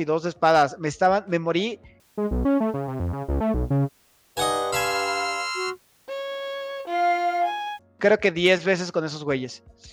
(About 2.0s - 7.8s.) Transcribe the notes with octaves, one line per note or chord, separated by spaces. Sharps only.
G#3
B1
C#4
A3
C#3
C3
F2
C#3
C#2
A3
B1
C#3
G2 D#4 D#5 F#5 G#5
F5 G#5 A5 B5 C6 E6 F6
F#4
C#5
F4 F5 F6
G#5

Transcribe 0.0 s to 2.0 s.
dos de espadas. Me estaban, me morí